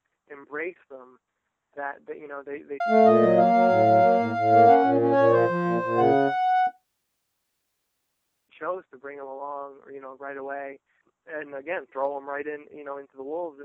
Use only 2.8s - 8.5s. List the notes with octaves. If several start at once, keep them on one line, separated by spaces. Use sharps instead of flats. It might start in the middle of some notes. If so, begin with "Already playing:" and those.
Already playing: F5
A3
A#2 D#5
F#3
A#3 F5
F#3
A2
F#3
A#3
A2
A2
A#3
C#4 F#5
A#2
C#4
C#5
A#2
F3 C5
F3
A#2
A#2
C#3 F#5